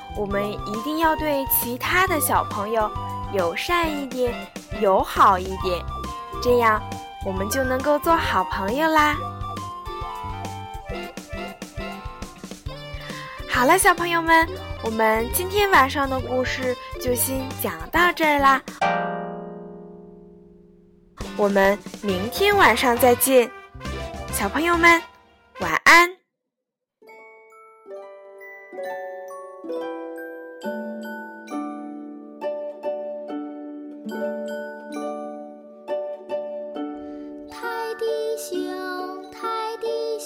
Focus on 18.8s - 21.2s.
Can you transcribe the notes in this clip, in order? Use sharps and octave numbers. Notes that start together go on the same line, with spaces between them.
F3 G3 G#3 A#3 G4 G5